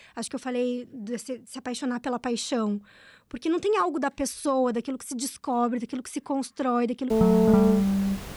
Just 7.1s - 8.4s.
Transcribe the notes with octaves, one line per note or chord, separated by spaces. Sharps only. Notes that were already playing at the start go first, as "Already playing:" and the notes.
Already playing: A3
F#3
G#3
G3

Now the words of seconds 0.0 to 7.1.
acho que eu falei de se, de se apaixonar pela paixão. Porque não tem algo da pessoa, daquilo que se descobre, daquilo que se constrói, daquilo